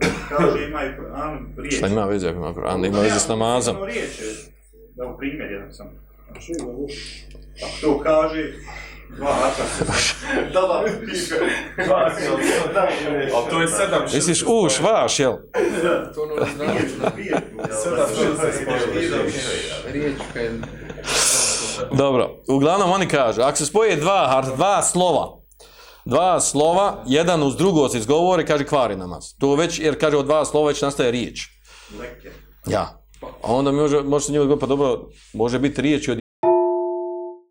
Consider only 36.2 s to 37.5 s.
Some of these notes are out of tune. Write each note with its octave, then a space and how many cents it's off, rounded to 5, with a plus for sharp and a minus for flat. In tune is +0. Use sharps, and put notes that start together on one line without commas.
F4 +20 E5 +0 A5 +0